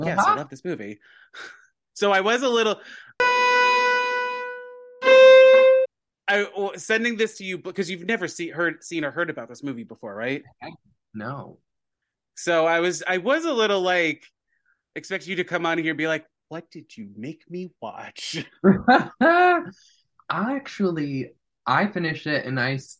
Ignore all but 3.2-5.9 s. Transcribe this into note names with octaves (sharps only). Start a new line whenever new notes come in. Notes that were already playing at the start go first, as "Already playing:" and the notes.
Already playing: B4
C5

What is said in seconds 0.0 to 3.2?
"Yes, uh-huh. I love this movie." so I was a little.